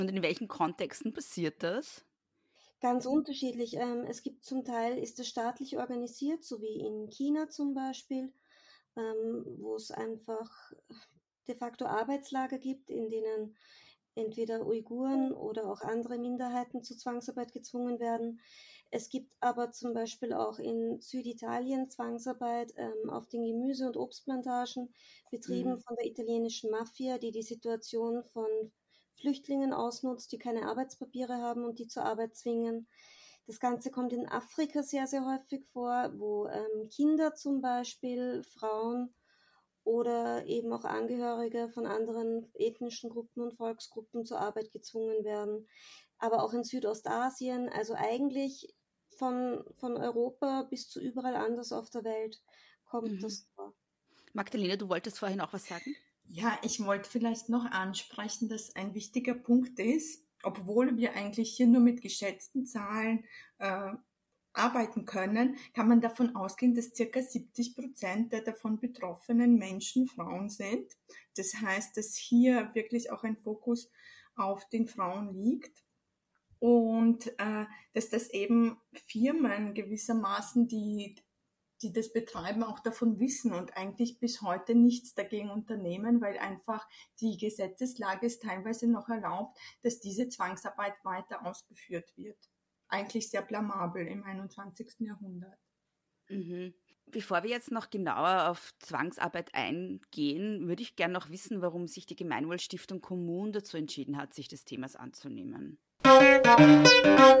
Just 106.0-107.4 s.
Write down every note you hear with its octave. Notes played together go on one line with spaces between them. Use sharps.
C4
C#4
A#3
D3
B4
G2
C4